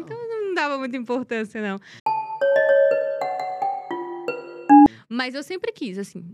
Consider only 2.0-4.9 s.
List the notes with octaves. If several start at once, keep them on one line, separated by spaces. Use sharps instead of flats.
A5
C#5
D#5
C#5
B4
F#5
F#5
G5
F4
B4
D4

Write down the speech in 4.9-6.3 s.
Mas eu sempre quis, assim.